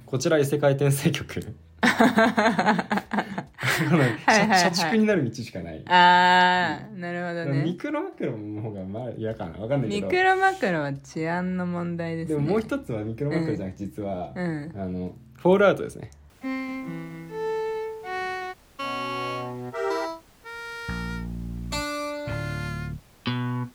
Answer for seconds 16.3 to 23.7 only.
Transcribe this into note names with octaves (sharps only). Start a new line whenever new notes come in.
C4
E3
A4
F#4
B2 C#4
G4 A#4 E5
E4
A#4
A#1
D4 D6
D1 A2 F4
B2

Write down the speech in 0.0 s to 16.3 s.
こちら異世界転生局はいはいはい。社畜になる道しかない、ああなるほどね。ミクロマクロの方がまあ嫌かな。わかんないけど。ミクロマクロは治安の問題ですね。でももう一つはミクロマクロじゃなくて実は、うん。あのフォールアウトですね